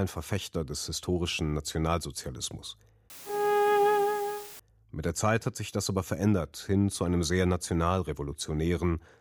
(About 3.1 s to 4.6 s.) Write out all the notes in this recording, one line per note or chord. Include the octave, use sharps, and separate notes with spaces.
G#4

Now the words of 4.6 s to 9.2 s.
Mit der Zeit hat sich das aber verändert hin zu einem sehr nationalrevolutionären